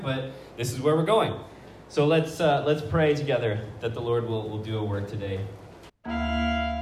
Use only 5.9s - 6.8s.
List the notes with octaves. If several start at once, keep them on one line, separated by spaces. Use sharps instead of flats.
D2 A#3 E4 F5 G#6